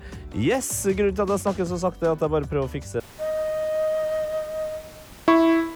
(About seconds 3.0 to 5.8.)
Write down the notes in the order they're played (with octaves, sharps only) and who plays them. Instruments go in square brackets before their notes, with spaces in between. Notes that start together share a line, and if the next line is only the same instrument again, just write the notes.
[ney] D#5
[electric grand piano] E4 C#6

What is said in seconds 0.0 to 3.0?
Yes, grunnen til at jeg snakker så sakte, er at jeg bare prøver å fikse